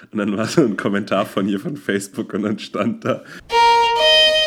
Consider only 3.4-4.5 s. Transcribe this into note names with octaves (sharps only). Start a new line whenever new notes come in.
A#4
D#5